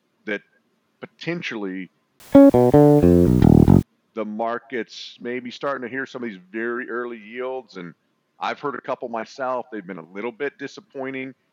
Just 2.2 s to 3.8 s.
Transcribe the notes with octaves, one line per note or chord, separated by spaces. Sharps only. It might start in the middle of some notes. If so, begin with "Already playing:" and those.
C#4
B2
D3
F2
B1
D#1
F#1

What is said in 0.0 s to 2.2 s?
that potentially